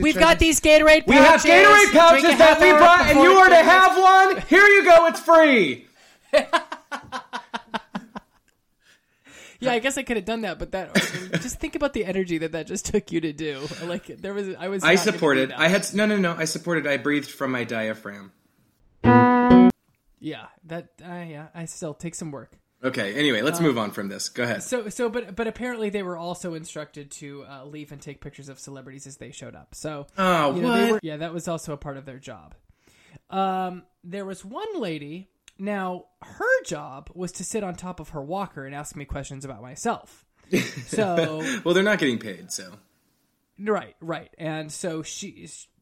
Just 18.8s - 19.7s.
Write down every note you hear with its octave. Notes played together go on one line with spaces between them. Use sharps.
A#2 B3
F#3 B3